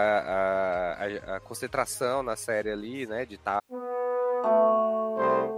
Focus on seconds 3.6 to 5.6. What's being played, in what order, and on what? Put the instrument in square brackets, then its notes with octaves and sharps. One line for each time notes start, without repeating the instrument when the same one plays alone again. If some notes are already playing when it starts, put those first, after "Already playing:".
[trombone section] B3
[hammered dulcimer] A3 F#4
[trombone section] C2 E4 C5